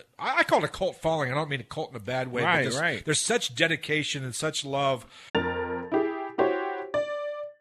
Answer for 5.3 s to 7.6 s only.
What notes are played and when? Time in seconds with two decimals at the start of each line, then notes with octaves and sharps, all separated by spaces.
5.35 F2 A#4 A6 F7
5.92 E4 G4 G#4
6.38 E4 F#4 G4 C5 C#5
6.94 D5